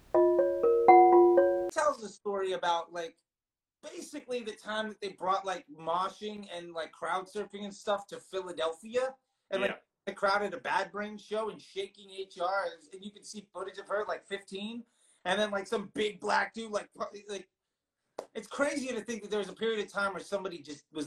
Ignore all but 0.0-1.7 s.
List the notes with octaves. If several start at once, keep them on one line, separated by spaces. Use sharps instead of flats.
F4 D#5
C#5
A#4
F4 F#5
F4
C#5